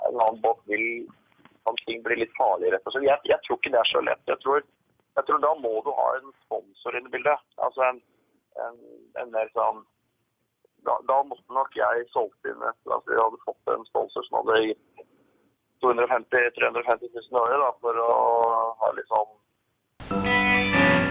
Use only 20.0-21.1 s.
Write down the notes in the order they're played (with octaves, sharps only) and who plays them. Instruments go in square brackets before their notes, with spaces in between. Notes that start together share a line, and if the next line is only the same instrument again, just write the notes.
[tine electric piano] G2 [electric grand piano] E6
[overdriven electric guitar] B3
D5
[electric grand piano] C3 C#4 A6 [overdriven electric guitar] F3 B3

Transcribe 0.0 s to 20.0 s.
En annen båt vil kan ting bli litt farlig, rett og slett. Jeg, jeg, tror ikke det er så lett. Jeg tror, jeg tror da må du ha en sponsor inne i bildet. Altså en, en, en mer sånn da, da, måtte nok jeg solgt inn et altså Vi hadde fått en sponsor som hadde gitt 250 350 000 år da, for å ha sånn